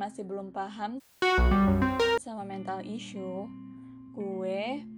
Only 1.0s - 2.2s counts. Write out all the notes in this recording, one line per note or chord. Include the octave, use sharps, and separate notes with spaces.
F#4
B1
G3
F#2
C4
A#4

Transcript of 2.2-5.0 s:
sama mental issue, gue